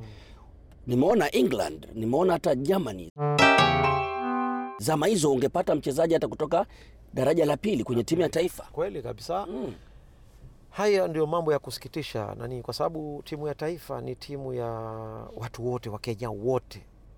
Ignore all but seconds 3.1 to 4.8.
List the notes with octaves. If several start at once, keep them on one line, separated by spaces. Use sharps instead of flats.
D3
C#4 G4 A#4 D#5 E5
E2 C#3 C#5 D6
G5 C6 E7
B3